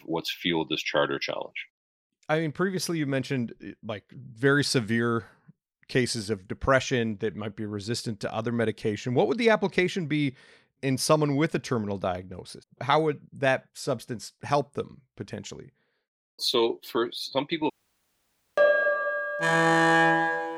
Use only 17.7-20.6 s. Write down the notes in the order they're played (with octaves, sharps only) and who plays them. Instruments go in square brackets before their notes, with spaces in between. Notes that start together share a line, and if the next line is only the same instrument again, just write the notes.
[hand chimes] D5
[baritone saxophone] E3